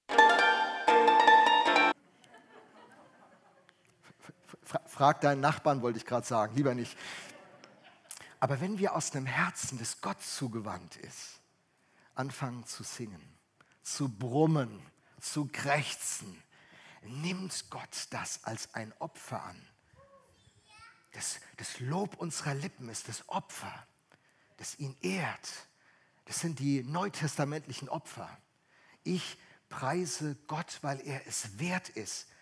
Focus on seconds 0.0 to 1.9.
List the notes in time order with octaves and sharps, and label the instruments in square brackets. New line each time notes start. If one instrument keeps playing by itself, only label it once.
[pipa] C#3 G3 A#3
A5
F5
G5
D3 F3 A#3 A5
A5
A#5
A5
A#5
D3 F3 A3
G5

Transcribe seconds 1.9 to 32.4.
Frag deinen Nachbarn, wollte ich gerade sagen, lieber nicht. Aber wenn wir aus einem Herzen, das Gott zugewandt ist, anfangen zu singen, zu brummen, zu krächzen, nimmt Gott das als ein Opfer an. Das, das Lob unserer Lippen ist das Opfer, das ihn ehrt. Das sind die neutestamentlichen Opfer. Ich preise Gott, weil er es wert ist,